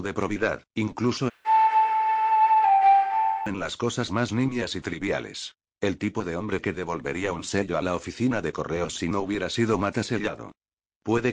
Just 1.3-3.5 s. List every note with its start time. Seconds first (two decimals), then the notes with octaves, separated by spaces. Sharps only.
1.47 A5
1.70 A5
2.64 G5
2.81 G5
3.12 A5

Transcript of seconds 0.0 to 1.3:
de probidad, incluso